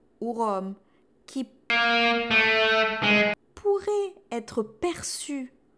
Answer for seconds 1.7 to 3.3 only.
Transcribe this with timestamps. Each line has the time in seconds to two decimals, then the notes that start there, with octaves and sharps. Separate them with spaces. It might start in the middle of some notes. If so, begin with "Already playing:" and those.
Already playing: A#3
2.31 A3
3.03 G#3